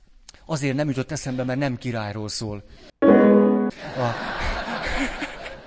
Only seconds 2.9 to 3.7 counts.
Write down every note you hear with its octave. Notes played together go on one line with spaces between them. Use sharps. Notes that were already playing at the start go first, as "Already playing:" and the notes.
C#4
G#3 B3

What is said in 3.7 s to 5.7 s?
A...